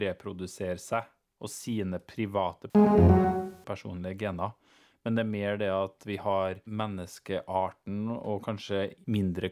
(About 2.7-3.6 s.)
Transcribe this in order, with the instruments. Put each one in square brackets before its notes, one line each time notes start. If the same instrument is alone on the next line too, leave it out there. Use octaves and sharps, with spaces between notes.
[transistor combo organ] G#3
G#3
F2
F#3